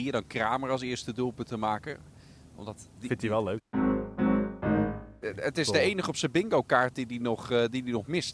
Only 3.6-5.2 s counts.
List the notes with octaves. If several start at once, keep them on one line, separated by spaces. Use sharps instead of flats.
G#1 G#2 F#3 C4
G#1 G#2 F#3 C4
A1 G#2 D#3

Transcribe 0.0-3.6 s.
en Dan Kramer als eerste doelpunt te maken. Omdat die, Vindt hij wel leuk.